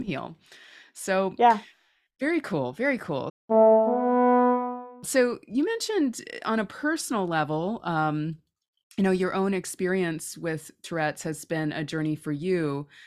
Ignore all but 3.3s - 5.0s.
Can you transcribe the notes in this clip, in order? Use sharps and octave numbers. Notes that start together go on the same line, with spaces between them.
A3
B3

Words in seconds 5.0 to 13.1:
So you mentioned on a personal level um you know your own experience with tourette's has been a journey for you